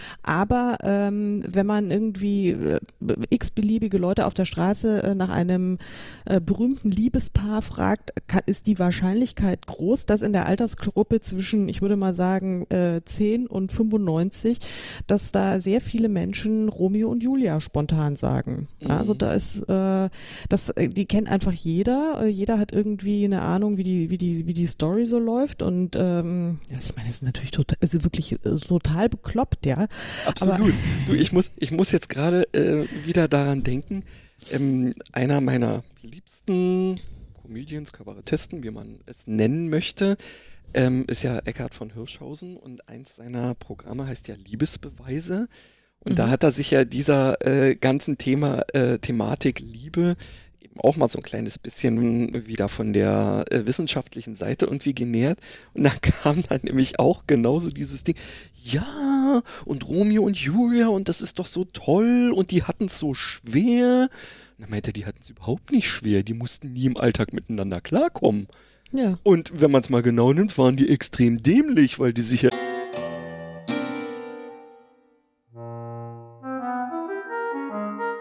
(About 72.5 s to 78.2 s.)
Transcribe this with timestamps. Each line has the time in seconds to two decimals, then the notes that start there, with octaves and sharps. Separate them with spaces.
72.51 B3 C4 F#4 G4 F5
72.93 E2 D5
73.68 B3 C4 D4 A#4
75.50 A#2
76.43 C4
76.60 B3
76.91 E4
77.08 G4
77.29 A#4
77.53 C#4
77.71 G#3
77.99 A#4